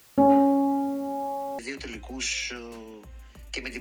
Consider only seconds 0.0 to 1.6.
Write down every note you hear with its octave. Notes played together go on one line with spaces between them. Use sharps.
C#4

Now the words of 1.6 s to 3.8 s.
δύο τελικούς ε, και με την